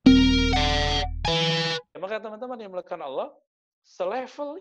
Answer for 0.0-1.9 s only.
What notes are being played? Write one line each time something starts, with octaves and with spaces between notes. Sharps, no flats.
D#1 C4 A#4
D5 F#5
B4 G#5